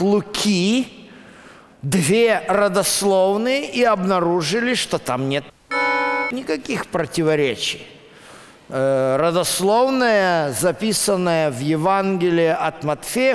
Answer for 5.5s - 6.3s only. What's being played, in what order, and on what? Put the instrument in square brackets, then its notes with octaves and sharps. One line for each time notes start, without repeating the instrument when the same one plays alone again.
[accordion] C#4 D4 B4 [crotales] E6 A6 C#7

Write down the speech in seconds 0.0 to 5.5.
Луки, две родословные, и обнаружили, что там нет